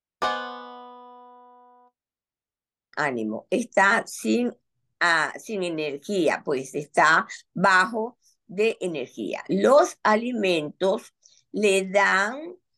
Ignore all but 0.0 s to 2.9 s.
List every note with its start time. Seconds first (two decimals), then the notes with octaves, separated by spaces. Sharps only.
0.22 B3 C5 D#5 F#5 G#5 D6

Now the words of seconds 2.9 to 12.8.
ánimo, está sin, ah, sin energía, pues está bajo de energía. Los alimentos le dan